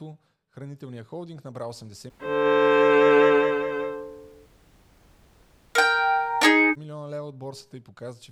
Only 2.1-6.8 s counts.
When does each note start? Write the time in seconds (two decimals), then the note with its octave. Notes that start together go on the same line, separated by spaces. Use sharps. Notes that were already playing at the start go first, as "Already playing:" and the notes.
2.25 D3 C5
5.75 A#4 G5
6.41 D4 D#4 G#4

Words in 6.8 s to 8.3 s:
милиона лева от борсата и показва, че